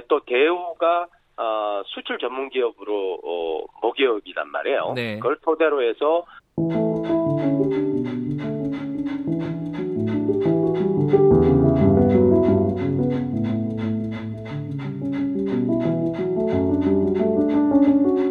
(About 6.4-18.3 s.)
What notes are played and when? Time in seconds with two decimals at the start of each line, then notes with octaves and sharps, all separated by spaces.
6.58 E3
6.74 A3
6.92 E4
7.09 E4
7.26 D3
7.42 C#4
7.60 G4
7.76 D4
7.92 B2
8.10 B2
8.26 D3
8.43 A3
8.60 C#4
8.78 C#4
8.95 D4
9.12 D4
9.27 E3
9.45 E3
9.62 D4
9.78 F#3
9.96 A2
10.13 D4
10.28 G4
10.45 E3
10.63 F#4
10.80 G3
10.97 D3
11.13 G4
11.31 E2
11.47 C#3
11.63 E4
11.81 G2
11.97 B3
12.14 F#3
12.31 E4
12.48 G2
12.65 F#3
12.81 C#3
12.99 B3
13.15 B3
13.33 A2
13.49 A2
13.67 A3
13.83 A2
14.00 A2
14.16 A2
14.34 A3
14.51 D3
14.68 C#3
14.84 G3
15.01 C#4
15.18 C#4
15.35 G3
15.51 B2
15.68 E4
15.85 E3
16.03 E4
16.18 F#3
16.36 A3
16.53 F#2
16.69 D4
16.86 G3
17.03 F#3
17.19 A3
17.37 D4
17.54 D4
17.71 C#4
17.87 C#4
18.04 F#4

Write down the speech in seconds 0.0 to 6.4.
또 대우가 어, 수출 전문 기업으로 어, 모기업이란 말이에요. 네. 그걸 토대로 해서